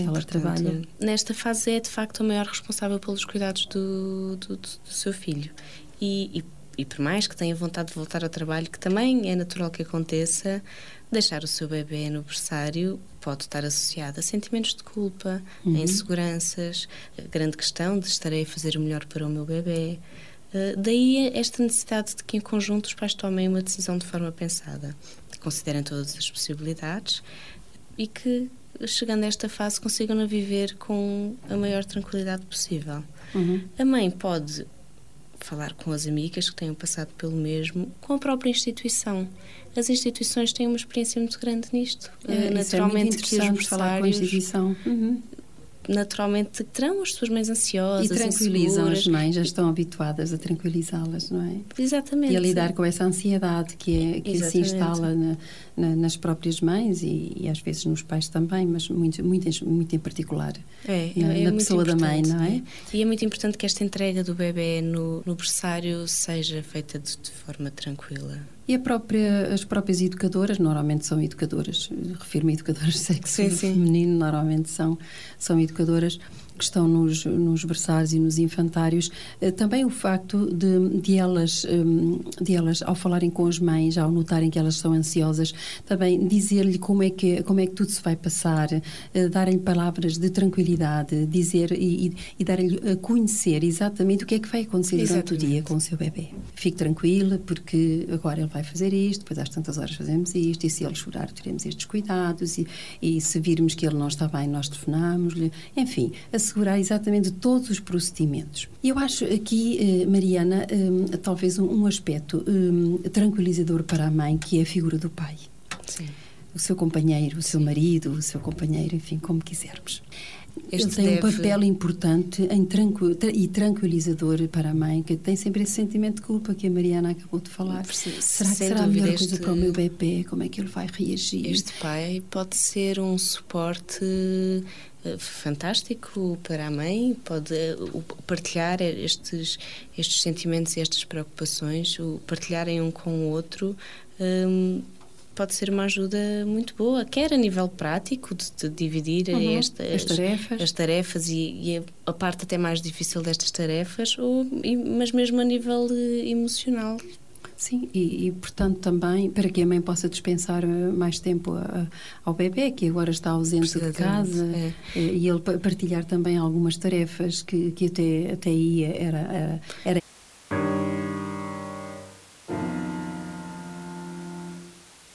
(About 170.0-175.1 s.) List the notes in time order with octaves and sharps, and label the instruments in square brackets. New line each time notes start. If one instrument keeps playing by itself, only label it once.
[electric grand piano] G2 D#3 C#5 G#6
[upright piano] B1 F2 D#3 F3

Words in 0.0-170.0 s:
Se ela portanto, trabalha. Nesta fase é de facto a maior responsável pelos cuidados do, do, do, do seu filho. E, e, e por mais que tenha vontade de voltar ao trabalho, que também é natural que aconteça, deixar o seu bebê no berçário pode estar associado a sentimentos de culpa, uhum. a inseguranças, a grande questão de estarei a fazer o melhor para o meu bebê. Uh, daí esta necessidade de que em conjunto os pais tomem uma decisão de forma pensada, considerem todas as possibilidades e que chegando a esta fase consigam viver com a maior tranquilidade possível. Uhum. A mãe pode falar com as amigas que tenham passado pelo mesmo, com a própria instituição. As instituições têm uma experiência muito grande nisto. É, Naturalmente é que os falar com a instituição. Uhum naturalmente terão as suas mães ansiosas. E tranquilizam as mães, já estão habituadas a tranquilizá-las, não é? Exatamente. E a lidar com essa ansiedade que, é, que se instala na, na, nas próprias mães e, e, às vezes nos pais também, mas muito, muito, muito em particular é, na, é na pessoa da mãe, não é? é? E é muito importante que esta entrega do bebê no, no berçário seja feita de, de forma tranquila. E própria, as próprias educadoras, normalmente são educadoras, refiro-me a educadoras de sexo sim, sim. feminino, normalmente são, são educadoras que estão nos, nos berçários e nos infantários, eh, também o facto de, de, elas, hum, de elas, ao falarem com as mães, ao notarem que elas são ansiosas, também dizer-lhe como, é que, como é que tudo se vai passar, eh, darem palavras de tranquilidade, dizer e, e dar-lhe a conhecer exatamente o que é que vai acontecer exatamente. durante o dia com o seu bebê. Fique tranquila, porque agora ele vai fazer isto, depois às tantas horas fazemos isto, e se ele chorar, teremos estes cuidados, e, e se virmos que ele não está bem, nós telefonamos-lhe. Enfim, a assegurar exatamente todos os procedimentos. Eu acho aqui, eh, Mariana, eh, talvez um, aspecto eh, tranquilizador para a mãe, que é a figura do pai. Sim. O seu companheiro, o seu marido, o seu companheiro, enfim, como quisermos. Este Ele tem deve... um papel importante tranqu... e tranquilizador para a mãe, que tem sempre esse sentimento de culpa que a Mariana acabou de falar. será que será a melhor este... coisa para o meu bebê? Como é que ele vai reagir? Este pai pode ser um suporte fantástico para a mãe, pode eh, partilhar estes, estes sentimentos e estas preocupações, o partilharem um com o outro, um, pode ser uma ajuda muito boa, quer a nível prático, de, de dividir uhum, esta, as, tarefas, as tarefas e, e, a parte até mais difícil destas tarefas, ou, mas mesmo a nível eh, emocional. Sim, e, e, portanto também para que a mãe possa dispensar eh, mais tempo a, ao bebê, que agora está ausente de casa, é. Eh, e ele partilhar também algumas tarefas que, que até, até aí era, era, era